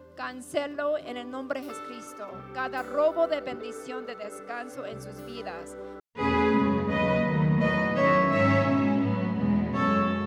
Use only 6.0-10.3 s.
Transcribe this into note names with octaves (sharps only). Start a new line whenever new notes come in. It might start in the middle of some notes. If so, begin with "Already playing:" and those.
E2 B2 A3 C#4 G#4 B4
F#2 C#3 G#3 C#4
D#2 C#3 F#3 B4 D#5
D#2 D#3 F#3 A3
E2 B2 F#3 B4 D#5
E2 D#3 F#3 C#4 C#5 E5
G#2 F#3 C#4 C#5 E5
B2 G#3 C#4
A2 F#3 B3
E2 B2 G#3 B3
F#2 C#3 G#3 A4 C#5